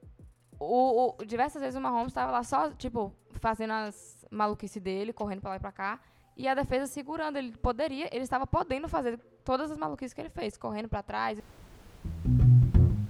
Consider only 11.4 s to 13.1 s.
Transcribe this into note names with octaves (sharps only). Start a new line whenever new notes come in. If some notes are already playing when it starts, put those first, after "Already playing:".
E2
B1
B2 D3
F2
F2 B2
G#2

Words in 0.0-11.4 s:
o, o- diversas vezes o Mahomes estava lá só, tipo, fazendo as maluquices dele, correndo pra lá e pra cá, e a defesa segurando. Ele poderia, ele estava podendo fazer todas as maluquices que ele fez, correndo pra trás,